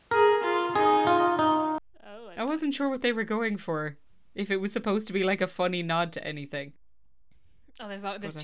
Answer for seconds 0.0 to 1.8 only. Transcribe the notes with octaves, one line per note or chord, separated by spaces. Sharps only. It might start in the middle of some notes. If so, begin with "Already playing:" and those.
G#4 A#4
F4
D#4 G#4
F4
D#4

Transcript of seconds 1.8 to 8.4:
Oh, I wasn't sure what they were going for. If it was supposed to be like a funny nod to anything. Oh, there's there's Okay.